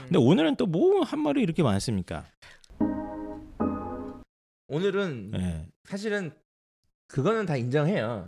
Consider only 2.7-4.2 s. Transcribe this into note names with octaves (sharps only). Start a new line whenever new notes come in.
G#3 C4 D4 D#4
F2 G#3 B3 D4 D#6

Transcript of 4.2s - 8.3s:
오늘은 예. 사실은 그거는 다 인정해요.